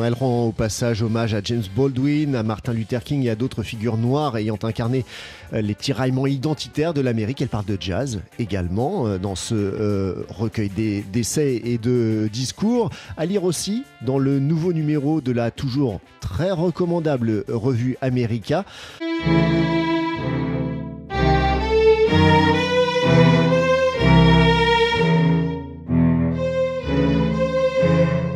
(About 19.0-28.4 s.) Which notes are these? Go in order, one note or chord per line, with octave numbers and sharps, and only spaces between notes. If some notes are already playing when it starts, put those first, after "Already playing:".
Already playing: E4
D2 C#3 E3
D2 C3 E3
C2 C3 D#3 G4
A4
F#2 D#3 A#4
B4
E2 C3 E3
C5
C2 C3 E3 A#4
E2 C#3 E3
E2 B2
C5
D2 C#3 E3 B4
C5
F2 C#3 E3